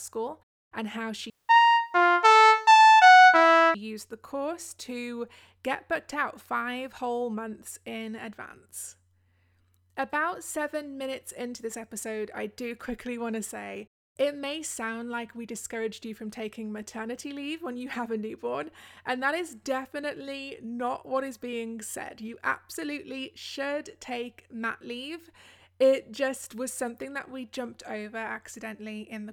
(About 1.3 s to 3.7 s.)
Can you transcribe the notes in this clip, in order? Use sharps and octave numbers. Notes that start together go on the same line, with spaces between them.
A#5
F4
A4
A5
F#5
E4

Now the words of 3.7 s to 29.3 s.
used the course to get booked out five whole months in advance. About seven minutes into this episode, I do quickly want to say it may sound like we discouraged you from taking maternity leave when you have a newborn, and that is definitely not what is being said. You absolutely should take mat leave. It just was something that we jumped over accidentally in the